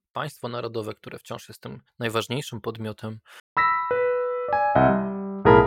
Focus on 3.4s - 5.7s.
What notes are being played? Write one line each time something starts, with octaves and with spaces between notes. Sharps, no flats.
B5 E6 A#6 B6
B4
D5 G#5
C2 D#5 E5 F#5
G3
B1 A2 G#4 A#4 A5 B5